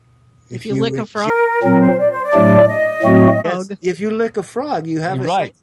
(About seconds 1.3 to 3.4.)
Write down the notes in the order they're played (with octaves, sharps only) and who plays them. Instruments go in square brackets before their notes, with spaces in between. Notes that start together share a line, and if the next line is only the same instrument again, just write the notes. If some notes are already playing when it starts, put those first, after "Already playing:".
Already playing: [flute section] A#4
[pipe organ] A#2 F#3 C4 [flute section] A#4
[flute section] C5
D5
C5
D5
[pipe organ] A2 F#3 A3 D4 G4
[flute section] D#5
[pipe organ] A2 F#3 A3 C4 F#4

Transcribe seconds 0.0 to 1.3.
If you lick a frog.